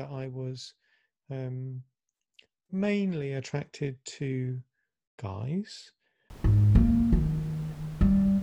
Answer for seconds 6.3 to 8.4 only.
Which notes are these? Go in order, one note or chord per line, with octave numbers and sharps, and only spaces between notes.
G#2
A#3
D#3
G3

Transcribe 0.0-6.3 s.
that I was um, mainly attracted to guys.